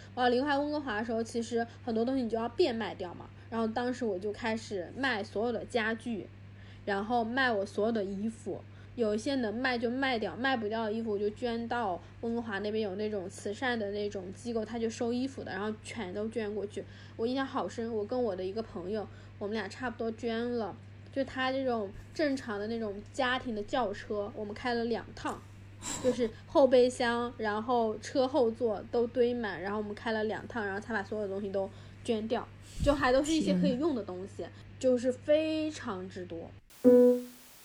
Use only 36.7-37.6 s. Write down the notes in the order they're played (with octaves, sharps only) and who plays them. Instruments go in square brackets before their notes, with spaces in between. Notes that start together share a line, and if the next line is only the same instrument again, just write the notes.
[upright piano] B3